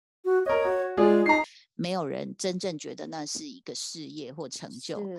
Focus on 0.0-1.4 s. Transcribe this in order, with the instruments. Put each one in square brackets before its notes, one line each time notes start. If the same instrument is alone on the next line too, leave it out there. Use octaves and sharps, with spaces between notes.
[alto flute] F#4
[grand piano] A#4 D#5 [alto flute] C#5
[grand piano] F#4
[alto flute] G#3 [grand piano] F4 G#4 D5
[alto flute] D#4 [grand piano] A#5 C7